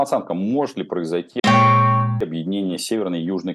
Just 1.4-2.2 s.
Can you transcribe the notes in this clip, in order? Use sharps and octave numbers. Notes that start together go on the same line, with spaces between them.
A#2 G#3 C4 C#5 G5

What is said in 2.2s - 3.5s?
объединение Северной и Южной